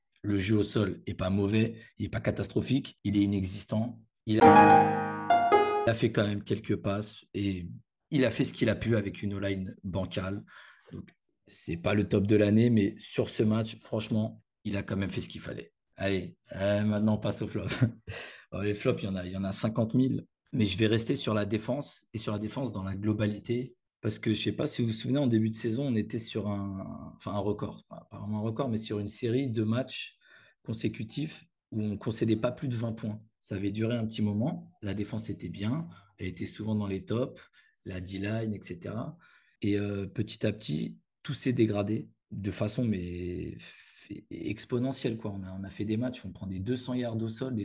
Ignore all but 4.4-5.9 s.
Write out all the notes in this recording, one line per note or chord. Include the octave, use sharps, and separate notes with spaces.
G#2 D#3 A#3 G5
G#5
G5
F5
G#4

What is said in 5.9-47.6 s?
a fait quand même quelques passes et il a fait ce qu'il a pu avec une O-line bancale. Donc, c'est pas le top de l'année, mais sur ce match, franchement, il a quand même fait ce qu'il fallait. Allez, euh, maintenant on passe au flop. Alors, les flops, il y en a, il y en a 50 000, mais je vais rester sur la défense et sur la défense dans la globalité. Parce que je sais pas si vous vous souvenez, en début de saison, on était sur un, enfin un record, pas vraiment un record, mais sur une série de matchs consécutifs où on concédait pas plus de 20 points. Ça avait duré un petit moment. La défense était bien, elle était souvent dans les tops, la D-line, etc. Et euh, petit à petit, tout s'est dégradé de façon mais exponentielle quoi. On a, on a fait des matchs, on prend des 200 yards au sol, des